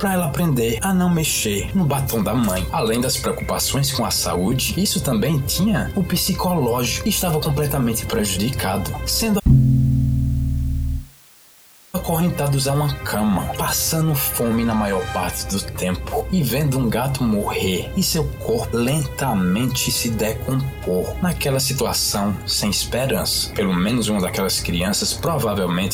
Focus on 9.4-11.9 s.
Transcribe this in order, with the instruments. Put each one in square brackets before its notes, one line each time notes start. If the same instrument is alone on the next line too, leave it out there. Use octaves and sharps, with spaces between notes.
[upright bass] D1 C3